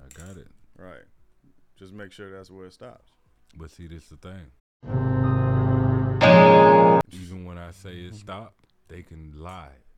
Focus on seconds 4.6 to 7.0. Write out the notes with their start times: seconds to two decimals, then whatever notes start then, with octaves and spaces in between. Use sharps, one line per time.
4.84 G#1 C3
5.24 D#6
6.21 A#2 D#3 F3 G#3 C#4